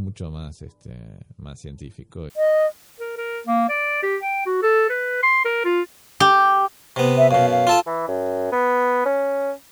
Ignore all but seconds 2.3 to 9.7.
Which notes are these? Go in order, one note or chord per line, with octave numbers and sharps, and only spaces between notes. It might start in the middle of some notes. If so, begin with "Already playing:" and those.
D#5
A#4
A#4
A#3
D5
G4
G5
F#4
A4
B4
C6
A#4
F4
G4
C3 B3
E5
F#2 B2 F5
F5
F4 A4 A5
E3
F#2
B3
C#4